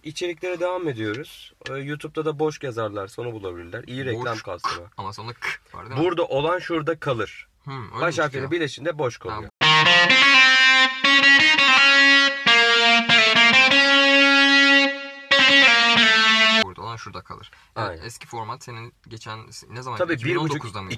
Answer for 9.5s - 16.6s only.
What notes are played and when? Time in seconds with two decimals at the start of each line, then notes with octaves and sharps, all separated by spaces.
9.63 D#3
9.86 F3
10.10 C4
10.22 C#4
10.34 C4
11.05 C#4
11.23 C#4
11.40 D#4
11.59 C#4
11.68 C4
11.77 C#4
12.47 A#3
13.10 A#3
13.18 A3
13.36 A#3
13.53 C4
13.71 C#4
15.32 C#4
15.39 C4
15.48 C#4
15.62 C4
15.67 A#3
15.97 A#3
16.03 A3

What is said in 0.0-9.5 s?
İçeriklere devam ediyoruz. Ee, YouTube'da da boş yazarlar, sonra bulabilirler. İyi reklam Boş. Ama sonra k var değil mi? Burada olan şurada kalır. Hmm, Baş çıkıyor? birleşince boş Ha, kalıyor.